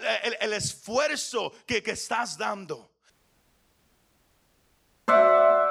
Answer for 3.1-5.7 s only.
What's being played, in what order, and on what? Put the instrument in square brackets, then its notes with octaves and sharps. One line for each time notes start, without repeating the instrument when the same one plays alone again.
[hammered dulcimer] C5 D5 E5 F#5